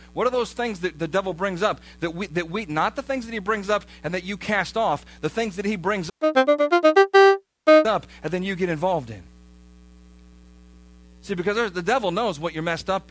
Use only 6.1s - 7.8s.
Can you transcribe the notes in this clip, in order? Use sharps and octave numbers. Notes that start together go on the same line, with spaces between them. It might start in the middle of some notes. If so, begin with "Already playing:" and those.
D#4
C4
D4
D4
F4
D#4
G4
G4
D#4